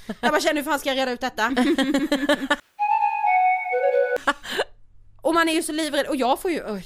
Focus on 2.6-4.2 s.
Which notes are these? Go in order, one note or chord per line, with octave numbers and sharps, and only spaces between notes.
G#5
A5
G#5
F#5
B4
C#5
B4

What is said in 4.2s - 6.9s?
och man är ju så livrädd och jag får ju,